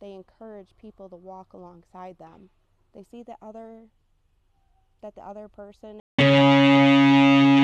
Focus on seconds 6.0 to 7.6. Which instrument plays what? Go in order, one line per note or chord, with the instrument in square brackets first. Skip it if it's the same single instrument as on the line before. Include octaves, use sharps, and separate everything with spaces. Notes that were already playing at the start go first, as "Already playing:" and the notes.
[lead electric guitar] C#3 C#4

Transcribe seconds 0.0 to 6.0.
they encourage people to walk alongside them. They see the other that the other person